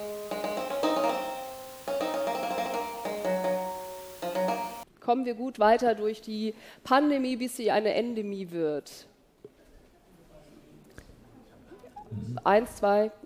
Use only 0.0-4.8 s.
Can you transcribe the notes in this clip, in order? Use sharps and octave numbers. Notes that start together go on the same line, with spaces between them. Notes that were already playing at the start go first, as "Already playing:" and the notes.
Already playing: G#3
G#3
G#3
C4
C#4
C4 D#4
C#4
A#3
C4
C#4
C4 D#4
C#4
A#3
C4
A#3
C4
A#3
C4
A#3
G#3
F#3
F#3
F3
F#3
A#3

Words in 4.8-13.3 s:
Kommen wir gut weiter durch die Pandemie, bis sie eine Endemie wird? Eins, zwei,